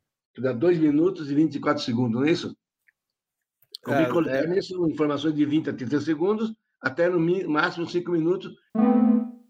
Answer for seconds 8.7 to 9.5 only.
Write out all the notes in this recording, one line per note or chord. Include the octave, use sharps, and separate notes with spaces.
A3 B3 C4